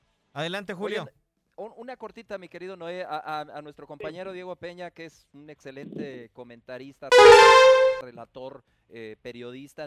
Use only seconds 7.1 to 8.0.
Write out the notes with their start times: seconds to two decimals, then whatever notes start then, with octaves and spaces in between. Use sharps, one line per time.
7.12 B4
7.18 G#4
7.25 A#4
7.32 A5
7.39 C5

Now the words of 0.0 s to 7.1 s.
Adelante Julio una cortita, mi querido Noé, a, nuestro compañero Diego Peña, que es un excelente comentarista,